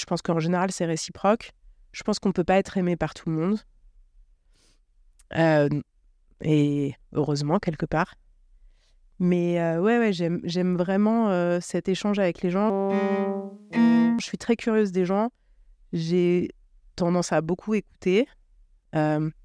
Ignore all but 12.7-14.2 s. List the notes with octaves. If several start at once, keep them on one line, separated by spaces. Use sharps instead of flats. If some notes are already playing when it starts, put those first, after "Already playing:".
Already playing: G3
G#3
E3 A#3